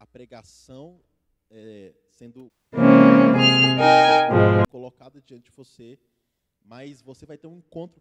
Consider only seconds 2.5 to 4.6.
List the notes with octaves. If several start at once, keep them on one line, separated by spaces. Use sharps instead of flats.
C3 E3 G#3 A#3 C4 C#4
C3 G#4 F6
D#4 A#4 G5 G#5
G#2 B2 F3 G#3